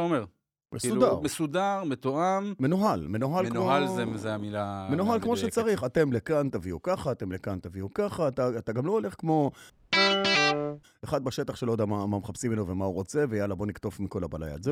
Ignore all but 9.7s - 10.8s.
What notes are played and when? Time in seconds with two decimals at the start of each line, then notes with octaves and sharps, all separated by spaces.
9.94 G3 E4
10.25 E4
10.35 D3 G4